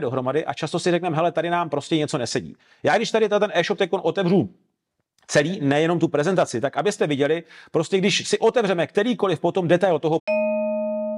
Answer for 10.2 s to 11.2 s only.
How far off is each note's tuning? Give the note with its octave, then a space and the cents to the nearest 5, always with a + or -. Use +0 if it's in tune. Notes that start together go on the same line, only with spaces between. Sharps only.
A3 +0 D#5 +0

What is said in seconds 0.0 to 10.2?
dohromady a často si řekneme, hele, tady nám prostě něco nesedí. Já když tady ten e-shop teď otevřu celý, nejenom tu prezentaci, tak abyste viděli, prostě když si otevřeme kterýkoliv potom detail toho